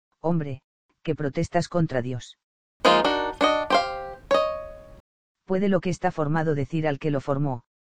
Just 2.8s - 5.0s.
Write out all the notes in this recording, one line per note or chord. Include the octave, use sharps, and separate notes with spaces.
F3 G#3 A#3 D#4 F4
D4 D#4 F#4 A#4
D4 F#4 D#5
G4 C5 F5
C#5 D#5